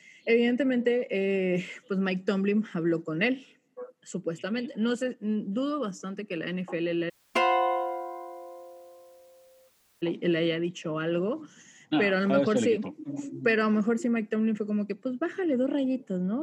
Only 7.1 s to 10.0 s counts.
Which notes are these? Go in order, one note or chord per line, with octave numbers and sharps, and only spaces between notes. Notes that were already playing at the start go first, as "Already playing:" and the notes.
F4 C5 F#5 B5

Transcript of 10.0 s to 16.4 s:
le haya dicho algo, pero a lo mejor sí, pero a lo mejor sí Mike Tomlin fue como que, pues bájale dos rayitas, ¿no?